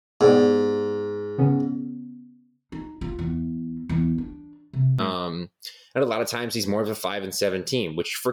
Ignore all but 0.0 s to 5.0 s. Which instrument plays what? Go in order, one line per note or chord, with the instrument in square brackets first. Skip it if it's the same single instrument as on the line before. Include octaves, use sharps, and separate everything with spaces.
[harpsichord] G#2 [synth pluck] B3 G4 D5
[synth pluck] C#3 B3 C#4
[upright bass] D#4
F4
E2
E2
D4
C3